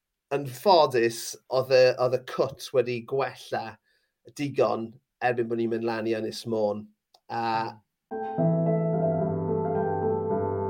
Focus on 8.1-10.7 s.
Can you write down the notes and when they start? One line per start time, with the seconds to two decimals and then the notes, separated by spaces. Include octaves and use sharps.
8.11 A3 G5
8.38 E3 E5
8.66 A3 E5
8.93 G2 F5
9.02 E5
9.12 F5
9.20 G2
9.48 A3
9.65 F5
9.75 G2 G5
10.02 A3
10.30 G2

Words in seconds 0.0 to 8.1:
yn ffodus, oedd y, oedd y cwt wedi gwella digon erbyn bod ni'n mynd lan i Ynys Môn. A hmm.